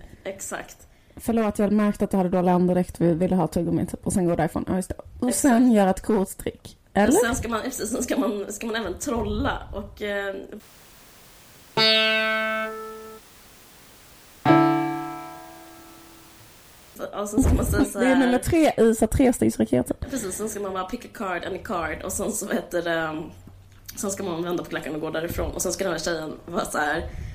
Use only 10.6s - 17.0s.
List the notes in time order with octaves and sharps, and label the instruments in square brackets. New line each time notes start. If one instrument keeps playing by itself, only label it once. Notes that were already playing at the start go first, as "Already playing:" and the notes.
[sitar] A3
[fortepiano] D3 E4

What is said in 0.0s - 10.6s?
Exakt. Förlåt, jag hade märkt att du hade dålig andedräkt, vi ville ha tuggummi typ. Och sen gå därifrån. Ja, just det. Och Exakt. sen göra ett korttrick. Och Eller? sen ska man, sen ska man, ska man även trolla och, eh,